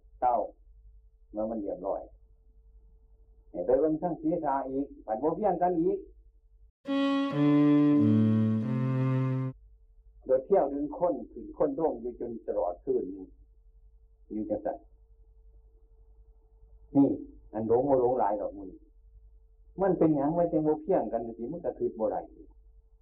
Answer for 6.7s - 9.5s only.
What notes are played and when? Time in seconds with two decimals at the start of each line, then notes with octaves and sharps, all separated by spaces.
6.87 C#4
7.35 D3
7.98 A2
8.66 C3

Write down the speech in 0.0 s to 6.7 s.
เต้าเมื่อมันเรียบร้อยไปเบิ่งทั้งศีรษะอีกปัดโมเพียงกันอีก